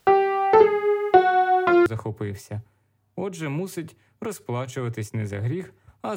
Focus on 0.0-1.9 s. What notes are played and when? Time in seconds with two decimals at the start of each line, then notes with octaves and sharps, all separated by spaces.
0.07 G4
0.53 A4
0.60 G#4
1.14 F#4
1.67 F4